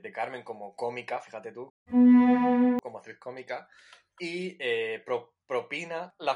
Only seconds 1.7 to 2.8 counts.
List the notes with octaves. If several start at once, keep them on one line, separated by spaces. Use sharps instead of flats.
B3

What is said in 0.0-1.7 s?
de Carmen como cómica, fíjate tú,